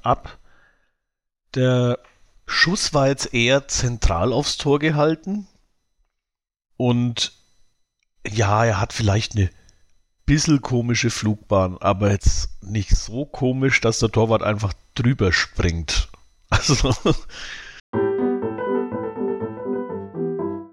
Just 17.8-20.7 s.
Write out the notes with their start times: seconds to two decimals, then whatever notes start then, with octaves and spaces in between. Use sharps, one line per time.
17.93 A2 G4
18.18 G3 B3
18.42 A2 A4
18.58 B4
18.67 G3 B3
18.75 A4
18.91 A2 B4
19.03 A4
19.16 G3 B3 A4
19.28 A4
19.40 A2 A4
19.57 B4
19.65 G3 B3
19.73 B4
19.89 G2 A4
20.13 E3 B3 G4
20.39 G2 E4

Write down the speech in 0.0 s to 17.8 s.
ab. Der Schuss war jetzt eher zentral aufs Tor gehalten. Und ja, er hat vielleicht eine bisschen komische Flugbahn, aber jetzt nicht so komisch, dass der Torwart einfach drüber springt. Also,